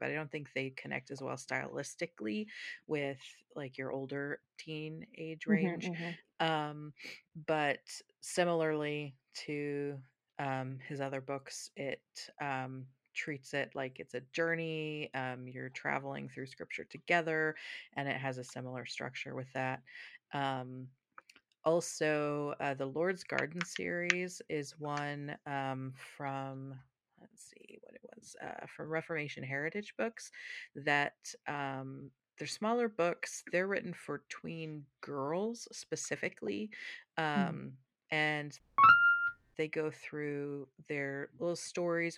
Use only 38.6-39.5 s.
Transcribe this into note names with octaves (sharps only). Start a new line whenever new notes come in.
C#6
E6
F6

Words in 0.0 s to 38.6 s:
but I don't think they connect as well stylistically with like your older teen age Mhm, range. mhm. Um, but similarly to um, his other books, it um, treats it like it's a journey. Um, you're traveling through scripture together, and it has a similar structure with that. Um, also, uh, the Lord's Garden series is one um, from, let's see what it was, uh, from Reformation Heritage Books that um, they're smaller books. They're written for tween girls specifically. Mm. Um, and